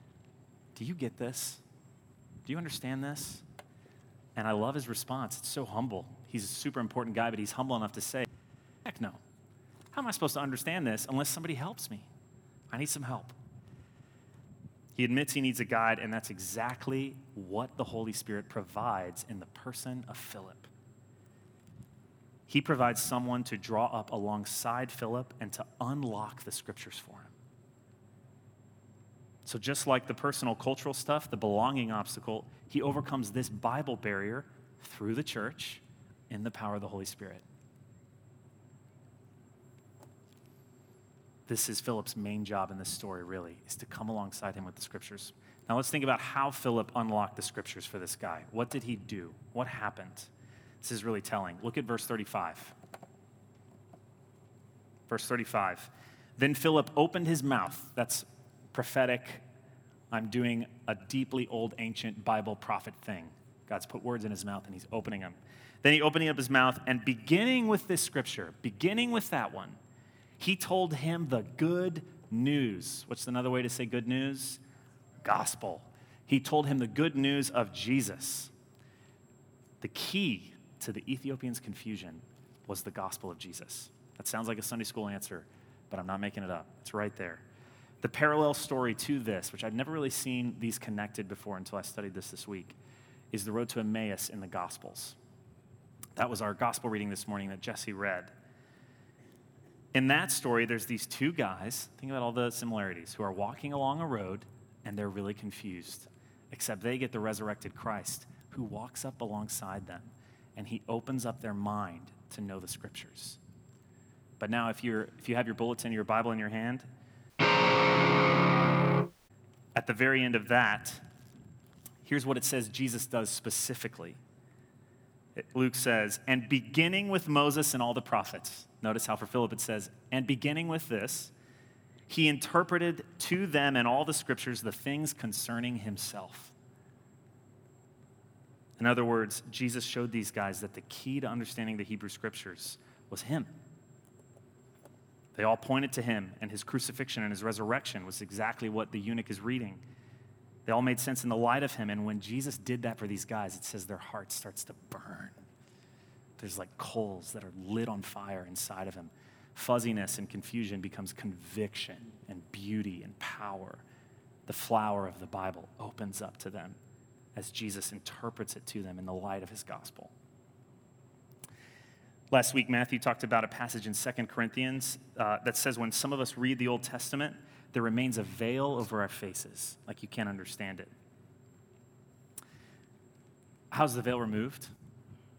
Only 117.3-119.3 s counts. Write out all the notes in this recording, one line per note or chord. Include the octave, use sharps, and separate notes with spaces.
C#3 F3 D4 C5 A5 A#5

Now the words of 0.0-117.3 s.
Do you get this? Do you understand this? And I love his response. It's so humble. He's a super important guy, but he's humble enough to say, Heck no. How am I supposed to understand this unless somebody helps me? I need some help. He admits he needs a guide, and that's exactly what the Holy Spirit provides in the person of Philip. He provides someone to draw up alongside Philip and to unlock the scriptures for him. So, just like the personal cultural stuff, the belonging obstacle, he overcomes this Bible barrier through the church in the power of the Holy Spirit. This is Philip's main job in this story, really, is to come alongside him with the scriptures. Now, let's think about how Philip unlocked the scriptures for this guy. What did he do? What happened? This is really telling. Look at verse 35. Verse 35. Then Philip opened his mouth. That's prophetic. I'm doing a deeply old, ancient Bible prophet thing. God's put words in his mouth and he's opening them. Then he opening up his mouth and beginning with this scripture, beginning with that one, he told him the good news. What's another way to say good news? Gospel. He told him the good news of Jesus. The key to the Ethiopian's confusion was the gospel of Jesus. That sounds like a Sunday school answer, but I'm not making it up. It's right there. The parallel story to this, which I've never really seen these connected before until I studied this this week, is the road to Emmaus in the Gospels. That was our gospel reading this morning that Jesse read. In that story, there's these two guys, think about all the similarities, who are walking along a road and they're really confused, except they get the resurrected Christ who walks up alongside them and he opens up their mind to know the scriptures. But now, if, you're, if you have your bulletin, your Bible in your hand,